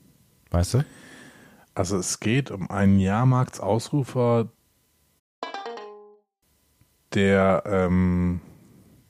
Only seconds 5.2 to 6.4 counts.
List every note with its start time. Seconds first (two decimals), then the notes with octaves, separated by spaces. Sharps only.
5.43 E4
5.54 G4
5.66 A#3
5.77 G#3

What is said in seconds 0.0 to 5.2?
Weißt du? Also es geht um einen Jahrmarktsausrufer,